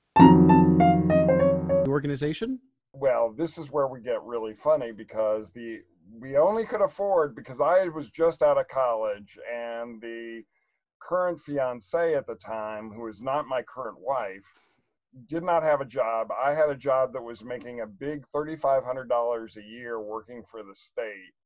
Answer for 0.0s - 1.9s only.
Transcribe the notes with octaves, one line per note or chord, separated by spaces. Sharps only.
A5
F2 D#3 F#3 A#5
A5
F5
D#5
C5
C#5
C#5